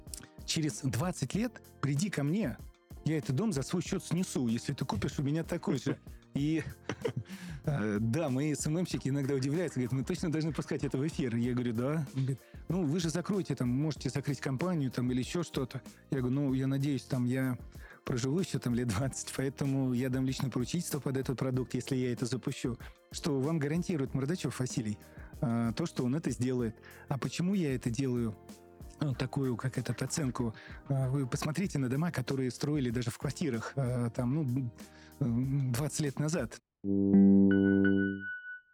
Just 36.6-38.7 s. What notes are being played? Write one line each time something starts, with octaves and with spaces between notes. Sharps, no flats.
G2
G3
F#6
F#6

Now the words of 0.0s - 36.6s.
через 20 лет приди ко мне, я этот дом за свой счет снесу, если ты купишь у меня такой же. И э, да, мои СММщики иногда удивляются, говорят, мы точно должны пускать это в эфир. Я говорю, да. ну, вы же закроете, там, можете закрыть компанию там или еще что-то. Я говорю, ну, я надеюсь, там, я проживу еще там лет 20, поэтому я дам личное поручительство под этот продукт, если я это запущу, что вам гарантирует Мордачев Василий э, то, что он это сделает. А почему я это делаю? Ну, такую, как этот, оценку. А, вы посмотрите на дома, которые строили даже в квартирах а, там, ну, 20 лет назад.